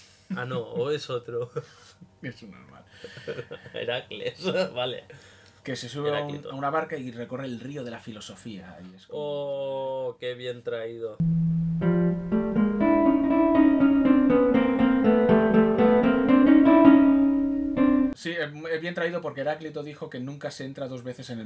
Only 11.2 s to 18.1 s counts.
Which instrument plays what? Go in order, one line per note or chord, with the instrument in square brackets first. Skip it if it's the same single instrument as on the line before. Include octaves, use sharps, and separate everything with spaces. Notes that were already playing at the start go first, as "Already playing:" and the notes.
Already playing: [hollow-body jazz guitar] E3
F3 G3
G3 A3
G#3 A#3
D4 E4
C#4 D#4
D#4
D4 E4
C#4 D#4
C#4 D#4
C4 D4
B3 C#4
A#3 C4
A#3 C4
A3 B3
G3 A3
G3 A3
A3 B3
A#3 C4
C4 D4
C#4 D#4
D4 E4
C#4 D#4
C4 D4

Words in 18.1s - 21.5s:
Sí, es bien traído porque Heráclito dijo que nunca se entra dos veces en el